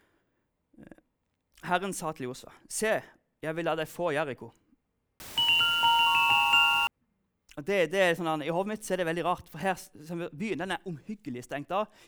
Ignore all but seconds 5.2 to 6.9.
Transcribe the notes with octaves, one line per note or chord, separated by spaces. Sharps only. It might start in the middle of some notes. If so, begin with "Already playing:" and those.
A#5 F#7
F7
F6 F#7
A#5 F#7
F7
C#6
E7
G#5 F7
F6 F7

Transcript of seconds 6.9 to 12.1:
Det, det sånn, I hodet mitt er det veldig rart, for her, byen den er omhyggelig stengt av.